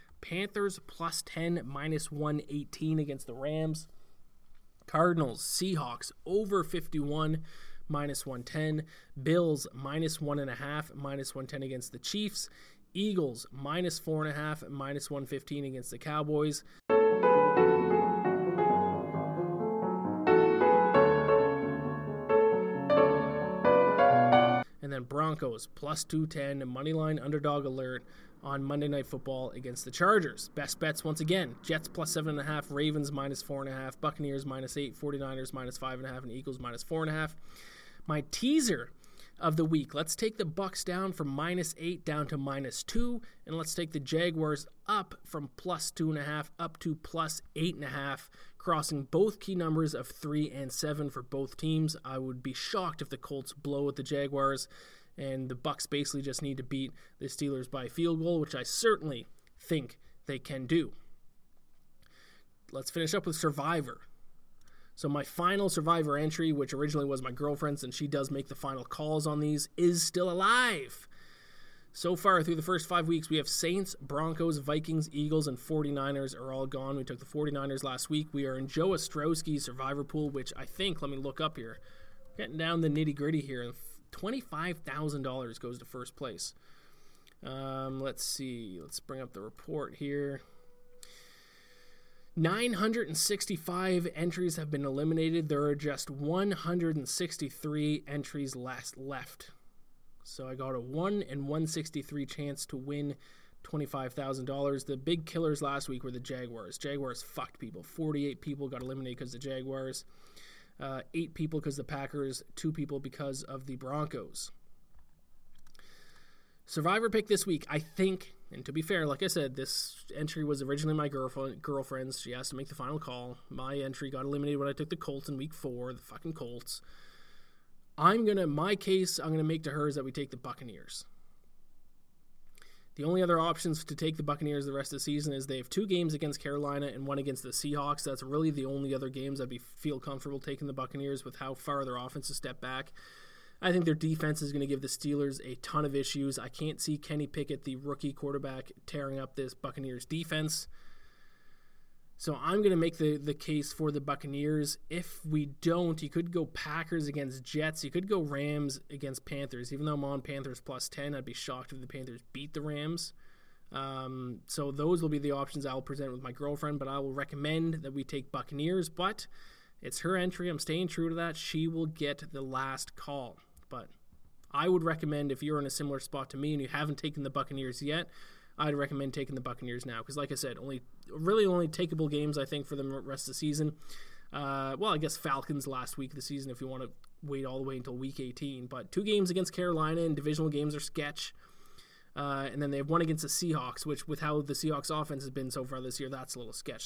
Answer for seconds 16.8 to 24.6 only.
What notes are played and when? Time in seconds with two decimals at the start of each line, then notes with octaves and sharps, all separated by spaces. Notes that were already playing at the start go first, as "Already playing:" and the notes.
16.89 A3 A4 C#5
17.12 F#3
17.23 G#4 B4
17.34 D3
17.57 F2 F#4 A4
17.80 A3
17.90 G#4
18.02 F#3
18.25 G#1 F#4
18.46 F3
18.58 G#4
18.70 F#2
18.92 G#1
19.14 G#1
19.37 F3
19.60 A3
19.82 F#3
20.05 G#2
20.27 A1 F#4 A4
20.50 A3
20.61 G#4 B4
20.72 F#3
20.94 D2 A4 C#5
21.17 G#3
21.28 A4 C#5
21.39 C#3
21.62 D2
21.85 D2
22.07 G#3
22.29 A3 A4 C#5
22.52 F#3
22.74 C#3
22.90 D5
22.97 D2 A4 C#5
23.19 A3
23.42 F#3
23.64 C#2 B4 D5
23.87 G#3
23.98 C#5 F5
24.09 B2
24.32 C#2 D5 F#5